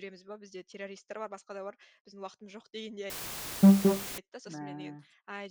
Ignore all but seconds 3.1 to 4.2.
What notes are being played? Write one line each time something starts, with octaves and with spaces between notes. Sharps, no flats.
G3
G3